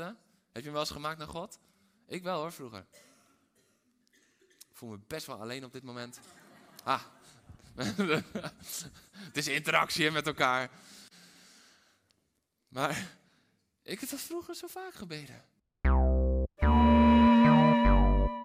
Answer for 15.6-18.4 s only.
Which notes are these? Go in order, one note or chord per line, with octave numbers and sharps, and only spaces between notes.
C2
D2 A#3 D5 B5
D#3
G1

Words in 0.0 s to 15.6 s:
Heb je hem wel eens gemaakt naar God? Ik wel hoor, vroeger. Ik voel me best wel alleen op dit moment. Ah, het is interactie met elkaar. Maar ik heb dat vroeger zo vaak gebeden.